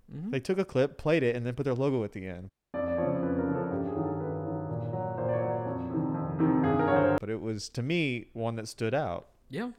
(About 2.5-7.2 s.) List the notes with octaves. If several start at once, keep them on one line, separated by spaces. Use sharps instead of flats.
F2 D5
D5
C#3 F3 C#5
F2 B4
A#4
C#3 F3
A4
G2 G4
G#4
D#3 F#3
A4
G2 B4
D#3 F#3
A#2
F#3
A#2 C5
D5
C#5
F#3
F2
C3 D#3
F2
C3 D#3
G2 G#4
A#4
D3 F#3 C#5
C5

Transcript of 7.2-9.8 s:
But it was to me one that stood out Yeah.